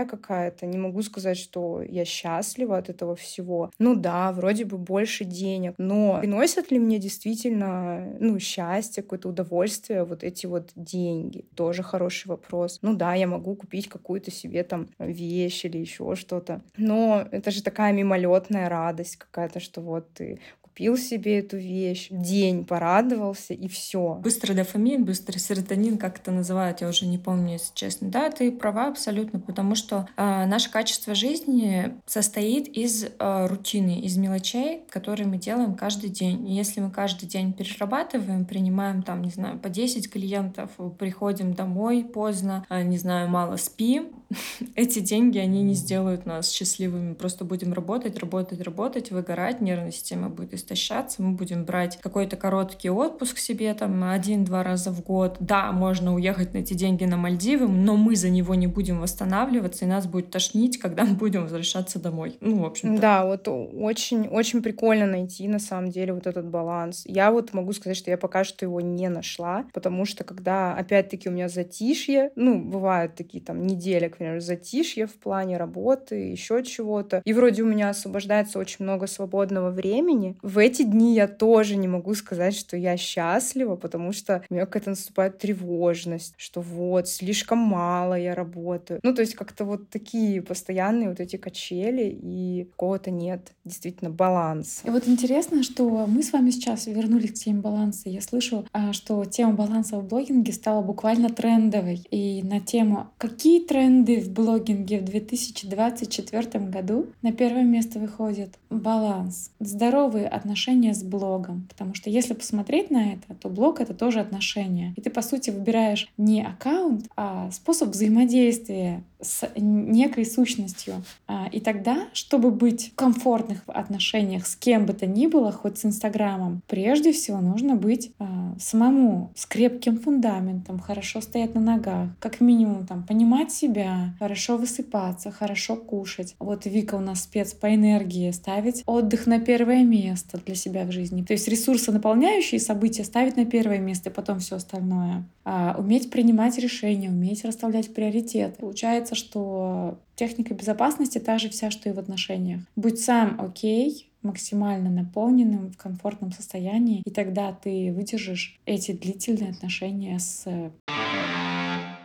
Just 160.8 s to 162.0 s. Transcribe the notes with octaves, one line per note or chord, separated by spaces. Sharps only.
D3
A2
D3
G2
F2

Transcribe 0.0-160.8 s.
какая-то, не могу сказать, что я счастлива от этого всего. Ну да, вроде бы больше денег, но приносят ли мне действительно, ну, счастье, какое-то удовольствие вот эти вот деньги? Тоже хороший вопрос. Ну да, я могу купить какую-то себе там вещь или еще что-то, но это же такая мимолетная радость какая-то, что вот ты купил себе эту вещь, день порадовался, и все. Быстрый дофамин, быстрый серотонин, как это называют, я уже не помню, если честно. Да, ты права абсолютно, потому что э, наше качество жизни состоит из э, рутины, из мелочей, которые мы делаем каждый день. И если мы каждый день перерабатываем, принимаем там, не знаю, по 10 клиентов, приходим домой поздно, э, не знаю, мало спим, эти деньги, они не сделают нас счастливыми. Просто будем работать, работать, работать, выгорать, нервная система будет истощаться, мы будем брать какой-то короткий отпуск себе там один-два раза в год. Да, можно уехать на эти деньги на Мальдивы, но мы за него не будем восстанавливаться, и нас будет тошнить, когда мы будем возвращаться домой. Ну, в общем -то. Да, вот очень, очень прикольно найти на самом деле вот этот баланс. Я вот могу сказать, что я пока что его не нашла, потому что когда, опять-таки, у меня затишье, ну, бывают такие там недели, к затишье в плане работы, еще чего-то, и вроде у меня освобождается очень много свободного времени, в эти дни я тоже не могу сказать, что я счастлива, потому что у меня какая-то наступает тревожность, что вот, слишком мало я работаю. Ну, то есть как-то вот такие постоянные вот эти качели, и какого-то нет действительно баланса. И вот интересно, что мы с вами сейчас вернулись к теме баланса. Я слышу, а, что тема баланса в блогинге стала буквально трендовой. И на тему «Какие тренды в блогинге в 2024 году?» на первое место выходит баланс. Здоровые отношения с блогом. Потому что если посмотреть на это, то блог— это тоже отношения. И ты, по сути, выбираешь не аккаунт, а способ взаимодействия с некой сущностью. А, и тогда, чтобы быть в комфортных отношениях с кем бы то ни было, хоть с Инстаграмом, прежде всего нужно быть а, самому с крепким фундаментом, хорошо стоять на ногах, как минимум там понимать себя, хорошо высыпаться, хорошо кушать. Вот Вика у нас спец по энергии, ставить отдых на первое место для себя в жизни. То есть ресурсы наполняющие события ставить на первое место и потом все остальное. А, уметь принимать решения, уметь расставлять приоритеты. Получается, что техника безопасности та же вся, что и в отношениях. Будь сам окей, максимально наполненным, в комфортном состоянии, и тогда ты выдержишь эти длительные отношения с